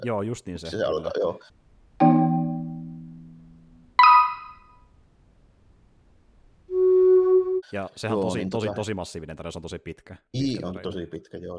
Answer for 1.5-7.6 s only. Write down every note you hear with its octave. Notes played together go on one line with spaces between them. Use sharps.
E3 B3 D#4 G5
B5 D#6
F#4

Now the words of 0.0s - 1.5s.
Joo, justiin se. se alkaa, joo.